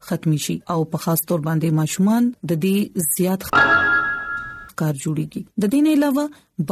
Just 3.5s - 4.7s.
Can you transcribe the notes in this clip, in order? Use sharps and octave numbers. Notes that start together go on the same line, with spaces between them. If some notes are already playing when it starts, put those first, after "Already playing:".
E6 F6 G#6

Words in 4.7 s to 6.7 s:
ښکار جوړيږي د دې نه علاوه